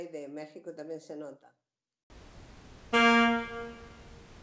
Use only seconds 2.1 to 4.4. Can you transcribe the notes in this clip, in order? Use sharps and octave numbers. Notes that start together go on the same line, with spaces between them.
A#3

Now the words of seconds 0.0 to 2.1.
Y de México también se nota.